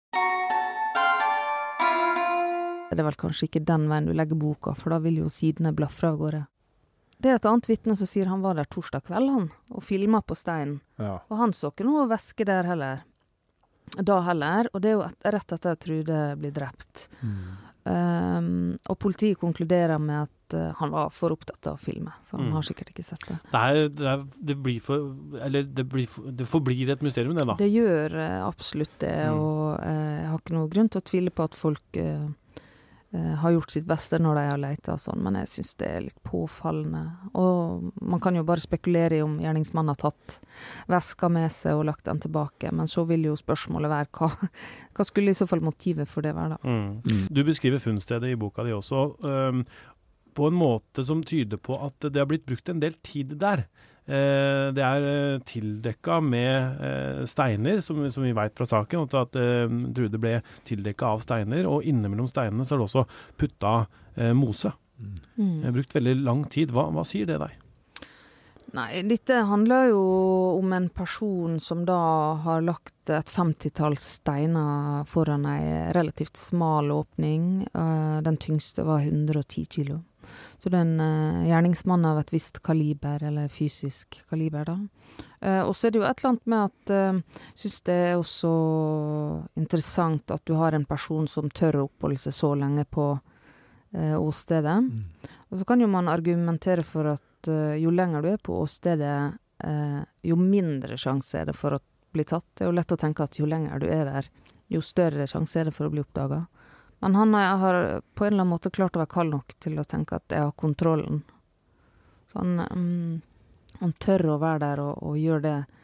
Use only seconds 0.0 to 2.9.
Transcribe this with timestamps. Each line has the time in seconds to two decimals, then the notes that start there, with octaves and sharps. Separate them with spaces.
0.13 F#4 A#5
0.50 A5
0.95 F5 G5 C6
1.20 D5 A5
1.79 E4 F4 F5
2.16 F4